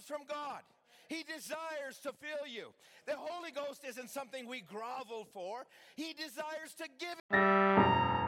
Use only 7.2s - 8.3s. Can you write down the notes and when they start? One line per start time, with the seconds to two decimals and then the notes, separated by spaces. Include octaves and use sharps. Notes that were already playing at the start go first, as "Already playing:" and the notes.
7.33 G3 E5 A6 A#6
7.77 E1 F#2 A#5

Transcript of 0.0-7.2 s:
from God. He desires to fill you. The Holy Ghost isn't something we grovel for. He desires to give